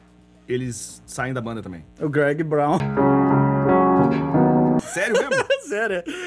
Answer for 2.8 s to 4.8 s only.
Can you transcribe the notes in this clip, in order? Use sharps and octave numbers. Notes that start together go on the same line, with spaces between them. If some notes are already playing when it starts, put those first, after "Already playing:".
Already playing: C#2
C#3 F#3 C#4
C#2
C#3 F#3 C#4
D#2
D#3 F#3 B3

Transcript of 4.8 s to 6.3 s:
Sério mesmo? Sério,